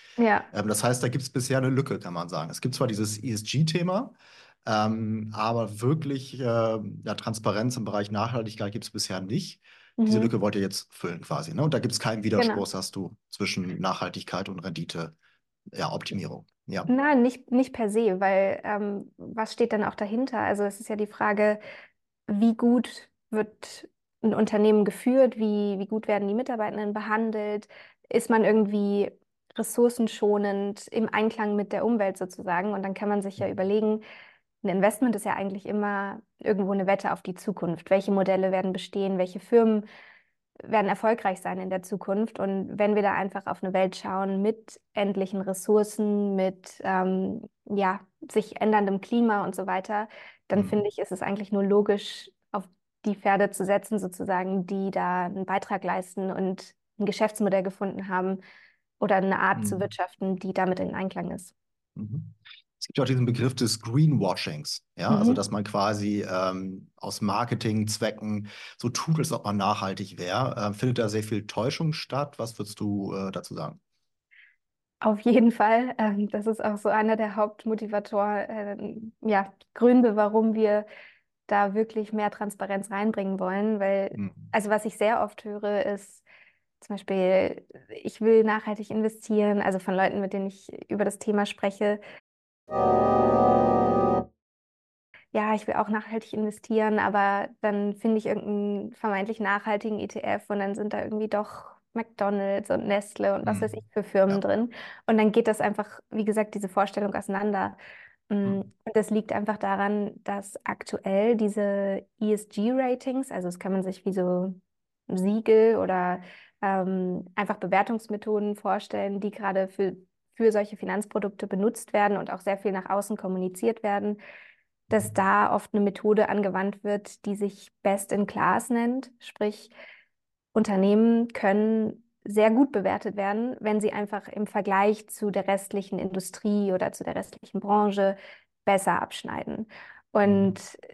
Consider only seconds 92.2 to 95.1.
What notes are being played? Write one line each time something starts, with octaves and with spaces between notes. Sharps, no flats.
D2 A#2 F#3 B3 G4 D#5